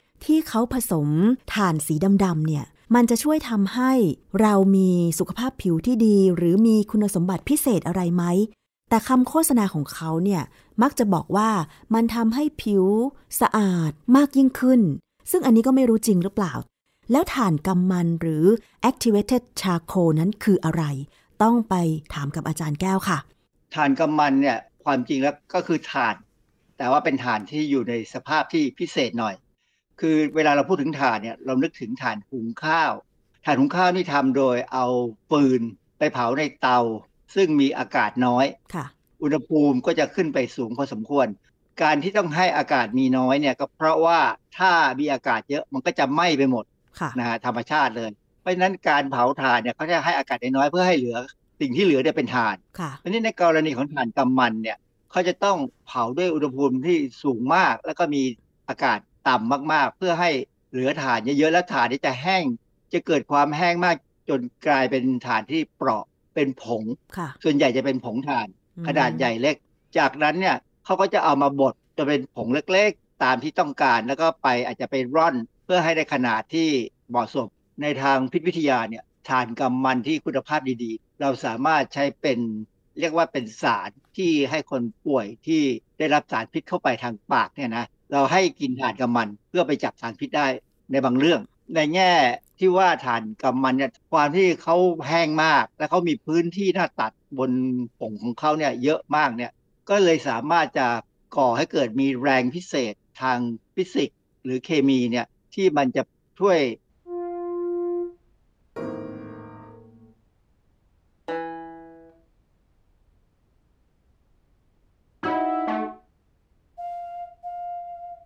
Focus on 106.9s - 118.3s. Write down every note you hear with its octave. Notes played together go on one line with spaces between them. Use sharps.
F4
G#1 E2 A2 A#3 C4 A#4
E3
D#4 E4 F#4 D#5
A3
F5
F5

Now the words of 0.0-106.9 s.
ที่เขาผสมถ่านสีดำๆเนี่ยมันจะช่วยทำให้เรามีสุขภาพผิวที่ดี หรือมีคุณสมบัติพิเศษอะไรไหมแต่คำโฆษณาของเขาเนี่ยมักจะบอกว่ามันทำให้ผิวสะอาดมากยิ่งขึ้นซึ่งอันนี้ก็ไม่รู้จริงหรือเปล่าแล้วถ่านกำมันหรือ activated charcoal นั้นคืออะไร ต้องไปถามกับอาจารย์แก้วค่ะถ่านกำมันเนี่ยความจริงแล้วก็คือถ่านแต่ว่าเป็นถ่านที่อยู่ในสภาพที่พิเศษหน่อยคือเวลาเราพูดถึงถ่านเนี่ยเรานึกถึงถ่านหุงข้าวถ่านหุงข้าวนี่ทำโดยเอาฟืนไปเผาในเตาซึ่งมีอากาศน้อยค่ะอุณหภูมิก็จะขึ้นไปสูงพอสมควรการที่ต้องให้อากาศมีน้อยเนี่ยก็เพราะว่าถ้ามีอากาศเยอะมันก็จะไหม้ไปหมดค่ะนะฮะธรรมชาติเลยเพราะฉะนั้นการเผาถ่านเนี่ยเขาจะให้อากาศน้อยๆเพื่อให้เหลือสิ่งที่เหลือเนี่ยเป็นถ่านค่ะอันนี้ในกรณีของถ่านกำมันเนี่ยเขาจะต้องเผาด้วยอุณหภูมิที่สูงมาก แล้วก็มีอากาศต่ำมากๆ เพื่อให้เหลือถ่านเยอะๆแล้วถ่านนี้จะแห้งจะเกิดความแห้งมากจนกลายเป็นถ่านที่เปราะเป็นผงค่ะส่วนใหญ่จะเป็นผงถ่านอืมขนาดใหญ่เล็กจากนั้นเนี่ยเขาก็จะเอามาบดจะเป็นผงเล็กๆ ตามที่ต้องการแล้วก็ไปอาจจะไปร่อนเพื่อให้ได้ขนาดที่เหมาะสมในทางพิษวิทยาเนี่ยถ่านกำมันที่คุณภาพดีๆ เราสามารถใช้เป็นเรียกว่าเป็นสารที่ให้คนป่วยที่ได้รับสารพิษเข้าไปทางปากเนี่ยนะเราให้กินถ่านกำมันเพื่อไปจับสารพิษได้ในบางเรื่องในแง่ที่ว่าถ่านกำมันเนี่ยความที่เขาแห้งมาก และเขามีพื้นที่หน้าตัดบนผงของเขาเนี่ยเยอะมากเนี่ยก็เลยสามารถจะก่อให้เกิดมีแรงพิเศษทางฟิสิกส์หรือเคมีเนี่ยที่มันจะช่วย